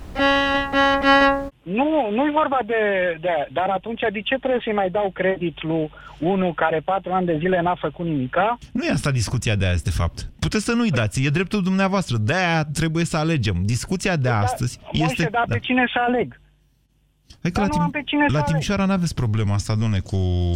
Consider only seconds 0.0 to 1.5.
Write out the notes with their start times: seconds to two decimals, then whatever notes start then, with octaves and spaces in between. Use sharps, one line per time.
0.18 C#4
0.74 C#4
1.03 C#4